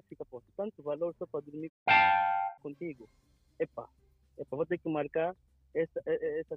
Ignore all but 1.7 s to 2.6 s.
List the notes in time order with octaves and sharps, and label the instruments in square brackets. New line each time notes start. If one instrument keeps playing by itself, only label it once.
[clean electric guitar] F5 G5 A5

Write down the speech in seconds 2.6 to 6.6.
contigo. Epa, epa, vou ter que marcar essa, essa